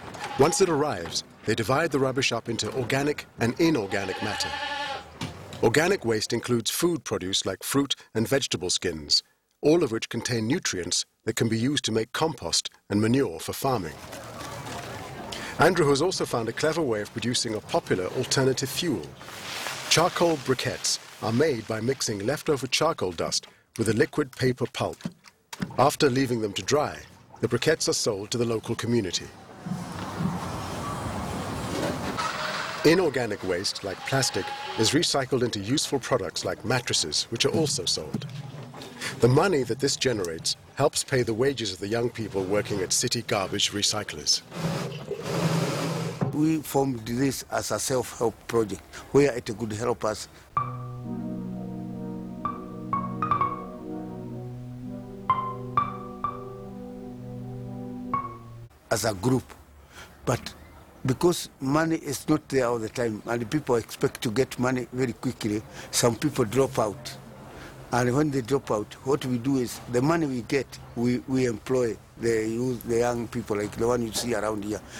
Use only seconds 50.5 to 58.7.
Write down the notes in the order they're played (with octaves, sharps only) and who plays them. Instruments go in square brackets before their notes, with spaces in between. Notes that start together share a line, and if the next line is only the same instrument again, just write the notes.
[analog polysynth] B2 [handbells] D6
[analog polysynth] F#3 A#3 D#4
B2
F#3 A#3 D#4
[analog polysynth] B2 [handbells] D6
[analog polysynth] F#3 A#3 D#4 [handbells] C#6
[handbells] D#6
D6
[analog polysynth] B2 [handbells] C#6
[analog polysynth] F#3 A#3 D#4
B2
G3 B3
[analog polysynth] B2 [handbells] C6
[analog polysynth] G3 B3 [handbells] D6
[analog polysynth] B2 [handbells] D6
[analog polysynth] G3 B3
B2
G3 B3
[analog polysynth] A#2 [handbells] C#6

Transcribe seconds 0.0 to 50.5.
Once it arrives, they divide the rubbish up into organic and inorganic matter. Organic waste includes food produce like fruit and vegetable skins, all of which contain nutrients that can be used to make compost and manure for farming. Andrew has also found a clever way of producing a popular alternative fuel. Charcoal briquettes are made by mixing leftover charcoal dust with a liquid paper pulp. After leaving them to dry, the briquettes are sold to the local community. Inorganic waste, like plastic, is recycled into useful products like mattresses, which are also sold. The money that this generates helps pay the wages of the young people working at city garbage recyclers. We formed this as a self-help project where it could help us